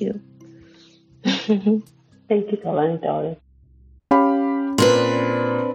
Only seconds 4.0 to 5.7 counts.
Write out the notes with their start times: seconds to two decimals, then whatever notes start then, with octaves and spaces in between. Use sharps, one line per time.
4.11 C#4 G4 F5 B5
4.78 A#2 C4 D4 B4